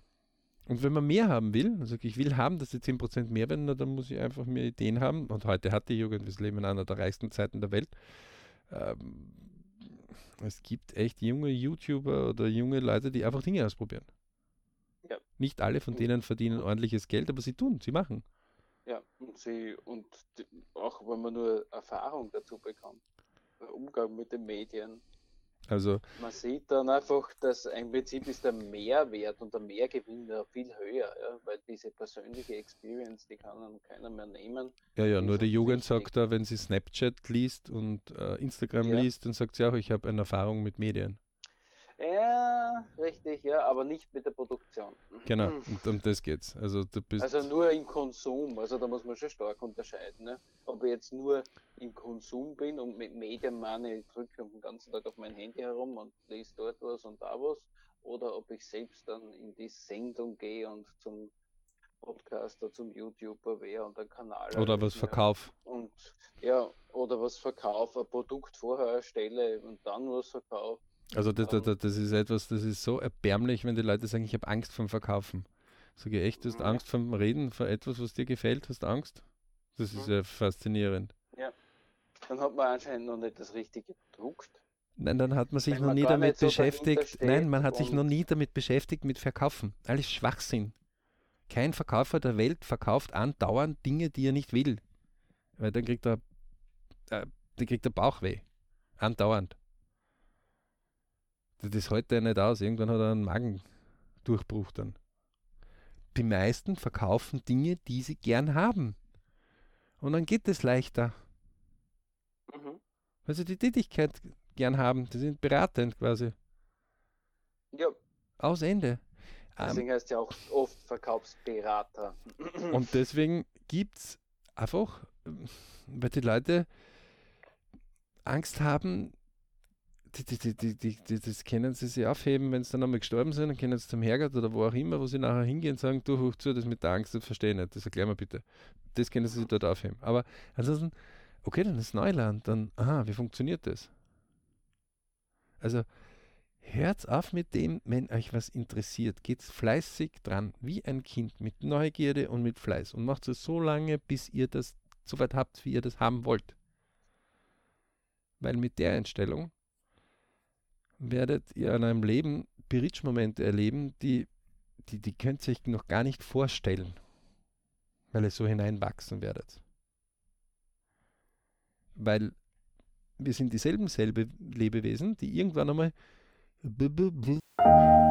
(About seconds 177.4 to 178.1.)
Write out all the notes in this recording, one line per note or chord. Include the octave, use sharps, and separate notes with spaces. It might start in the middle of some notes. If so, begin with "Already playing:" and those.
F5
D#2 D#5 G5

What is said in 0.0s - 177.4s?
Und wenn man mehr haben will, also ich will haben, dass die 10% mehr werden, dann muss ich einfach mehr Ideen haben. Und heute hat die Jugend, wir leben in einer der reichsten Zeiten der Welt. Ähm, es gibt echt junge YouTuber oder junge Leute, die einfach Dinge ausprobieren. Ja. Nicht alle von denen verdienen ordentliches Geld, aber sie tun, sie machen. Ja, und sie, und die, auch wenn man nur Erfahrung dazu bekommt, Umgang mit den Medien, also man sieht dann einfach, dass im Prinzip ist der Mehrwert und der Mehrgewinn da viel höher, ja, weil diese persönliche Experience, die kann dann keiner mehr nehmen. Ja, ja, nur die Jugend sagt da, wenn sie Snapchat liest und äh, Instagram ja. liest, dann sagt sie auch, ich habe eine Erfahrung mit Medien. Ja, richtig, ja, aber nicht mit der Produktion. Genau, und um das geht's. Also, du bist also nur im Konsum, also da muss man schon stark unterscheiden. Ne? Ob ich jetzt nur im Konsum bin und mit Medienmoney drücke den ganzen Tag auf mein Handy herum und lese dort was und da was, oder ob ich selbst dann in die Sendung gehe und zum Podcaster, zum YouTuber wäre und einen Kanal. Oder was verkauf. Und ja, oder was verkauf, ein Produkt vorher erstelle und dann was verkaufe also das, das, das, ist etwas, das ist so erbärmlich, wenn die Leute sagen, ich habe Angst vom Verkaufen. Sage ich echt, du hast Angst vom Reden, vor etwas, was dir gefällt, hast Angst? Das ist mhm. ja faszinierend. Ja. Dann hat man anscheinend noch nicht das Richtige gedruckt. Nein, dann hat man sich Wenn noch man nie damit so beschäftigt. Nein, man hat sich noch nie damit beschäftigt mit Verkaufen. Alles Schwachsinn. Kein Verkäufer der Welt verkauft andauernd Dinge, die er nicht will. Weil dann kriegt er, äh, dann kriegt er Bauchweh. Andauernd. Das hält er nicht aus. Irgendwann hat er einen Magendurchbruch dann. Die meisten verkaufen Dinge, die sie gern haben. Und dann geht es leichter. Mhm. Weil sie die Tätigkeit gern haben. Die sind beratend quasi. Ja. Aus Ende. Deswegen ähm, heißt ja auch oft Verkaufsberater. Und deswegen gibt es einfach, weil die Leute Angst haben, die, die, die, das können sie sich aufheben, wenn sie dann einmal gestorben sind, dann können sie zum Herrgott oder wo auch immer, wo sie nachher hingehen und sagen, du hoch zu, das mit der Angst, das verstehe ich nicht, das erklär mir bitte. Das können sie sich dort aufheben. Aber ansonsten, okay, dann ist Neuland, dann, aha, wie funktioniert das? Also, hört auf mit dem, wenn euch was interessiert. Geht fleißig dran, wie ein Kind, mit Neugierde und mit Fleiß. Und macht es so lange, bis ihr das so weit habt, wie ihr das haben wollt. Weil mit der Einstellung werdet ihr in einem Leben Berichtsmomente erleben, die, die, die könnt ihr euch noch gar nicht vorstellen, weil ihr so hineinwachsen werdet. Weil wir sind dieselben selbe Lebewesen, die irgendwann einmal